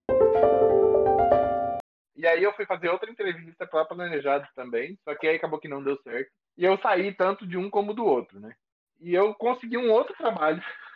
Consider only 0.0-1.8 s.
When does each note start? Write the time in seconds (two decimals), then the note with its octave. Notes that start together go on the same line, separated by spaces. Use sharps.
0.09 C5
0.20 A4
0.35 F5
0.43 D5
0.52 C5
0.61 A4
0.69 G4
0.82 A4
0.94 D5
1.06 G5
1.19 F5
1.32 D5
1.43 F5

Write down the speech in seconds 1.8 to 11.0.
e aí eu fui fazer outra entrevista para planejados também, só que aí acabou que não deu certo. E eu saí tanto de um como do outro, né? E eu consegui um outro trabalho